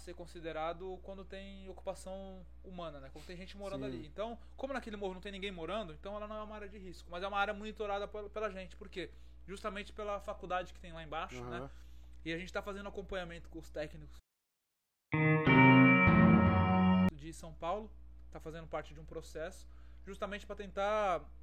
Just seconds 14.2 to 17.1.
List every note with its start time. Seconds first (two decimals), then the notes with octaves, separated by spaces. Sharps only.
15.14 D#3
15.47 C3 F#3 A#4
16.07 F2 A2 E3
16.46 F#2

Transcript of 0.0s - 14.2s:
ser considerado quando tem ocupação humana, né? Quando tem gente morando Sim. ali. Então, como naquele morro não tem ninguém morando, então ela não é uma área de risco, mas é uma área monitorada pela, pela gente. Por quê? Justamente pela faculdade que tem lá embaixo, né? E a gente está fazendo acompanhamento com os técnicos